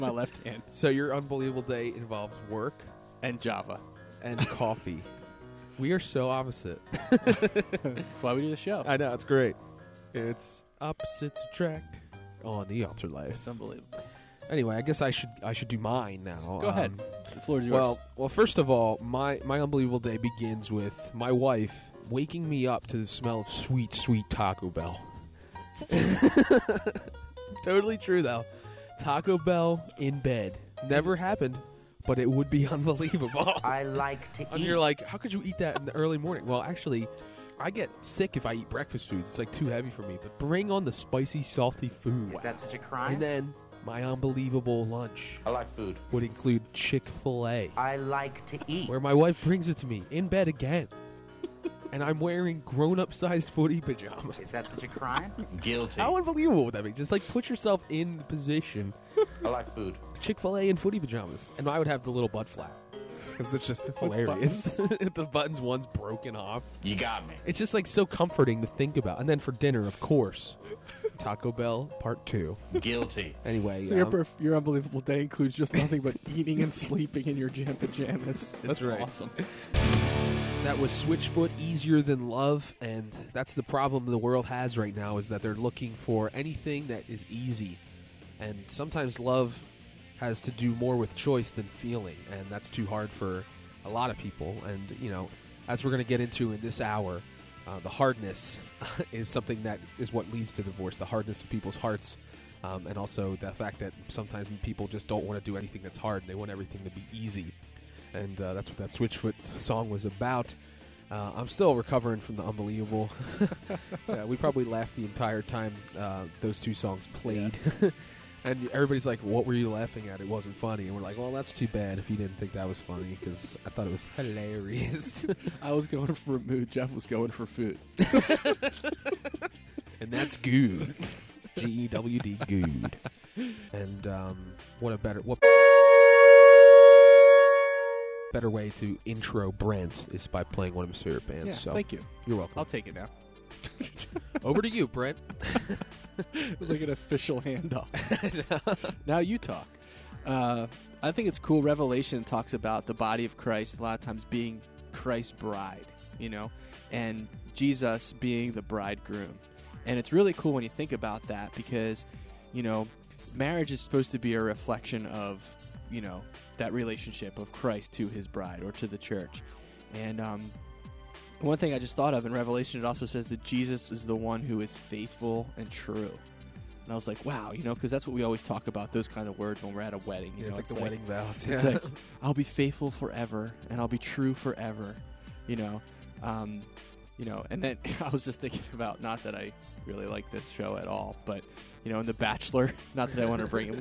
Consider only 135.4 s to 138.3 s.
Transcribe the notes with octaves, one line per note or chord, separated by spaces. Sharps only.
A#4 C#5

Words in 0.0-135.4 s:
my left hand. so your unbelievable day involves work And Java. and coffee. We are so opposite. That's why we do the show. I know it's great. It's opposites attract on the altar life. It's unbelievable. Anyway, I guess I should I should do mine now. Go ahead. Um, The floor is yours. Well, well, first of all, my my unbelievable day begins with my wife waking me up to the smell of sweet, sweet Taco Bell. totally true though. Taco Bell in bed never happened, but it would be unbelievable. I like to eat. and eat. you're like, how could you eat that in the early morning? Well, actually, I get sick if I eat breakfast foods. It's like too heavy for me. But bring on the spicy, salty food. Is that such a crime? And then my unbelievable lunch I like food. would include Chick Fil A I like to eat. where my wife brings it to me in bed again. And I'm wearing grown up sized footy pajamas. Is that such a crime? Guilty. How unbelievable would that be? Just like put yourself in the position I like food. Chick fil A in footy pajamas. And I would have the little butt flap. because it's just hilarious. the buttons one's broken off. You got me. It's just like so comforting to think about. And then for dinner, of course, Taco Bell Part Two. Guilty. Anyway, So your um, perf- your unbelievable day includes just nothing but eating and sleeping in your gym pajamas. That's right. awesome. That was Switchfoot Easier Than Love, and that's the problem the world has right now is that they're looking for anything that is easy. And sometimes love has to do more with choice than feeling, and that's too hard for a lot of people. And, you know, as we're going to get into in this hour, uh, the hardness is something that is what leads to divorce, the hardness of people's hearts. Um, and also the fact that sometimes people just don't want to do anything that's hard and they want everything to be easy and uh, that's what that Switchfoot song was about. Uh, I'm still recovering from the unbelievable. yeah, we probably laughed the entire time uh, those two songs played. and everybody's like, "What were you laughing at? It wasn't funny." And we're like, "Well, that's too bad if you didn't think that was funny because I thought it was hilarious." I was going for a mood. Geoff was going for food. and that's good. G E W D good. And um, what a better what